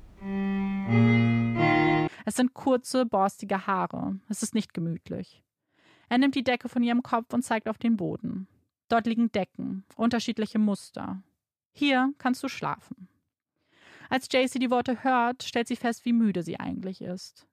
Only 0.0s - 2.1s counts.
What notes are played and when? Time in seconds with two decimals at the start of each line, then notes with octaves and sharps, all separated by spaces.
0.21 G3
0.87 A#2 G#4
1.57 D#3 F4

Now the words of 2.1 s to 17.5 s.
Es sind kurze, borstige Haare. Es ist nicht gemütlich. Er nimmt die Decke von ihrem Kopf und zeigt auf den Boden. Dort liegen Decken, unterschiedliche Muster. Hier kannst du schlafen. Als Jacy die Worte hört, stellt sie fest, wie müde sie eigentlich ist.